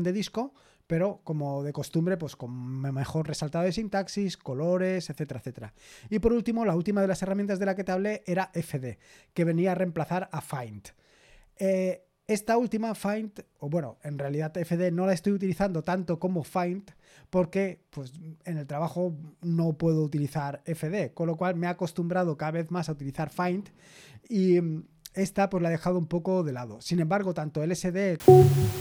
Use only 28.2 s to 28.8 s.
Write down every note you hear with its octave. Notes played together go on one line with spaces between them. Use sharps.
C#3 F#4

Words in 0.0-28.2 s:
de disco, pero como de costumbre, pues con mejor resaltado de sintaxis, colores, etcétera, etcétera. Y por último, la última de las herramientas de la que te hablé era FD, que venía a reemplazar a Find. Eh, esta última Find, o bueno, en realidad FD no la estoy utilizando tanto como Find porque pues, en el trabajo no puedo utilizar FD, con lo cual me he acostumbrado cada vez más a utilizar Find y esta pues la he dejado un poco de lado. Sin embargo, tanto LSD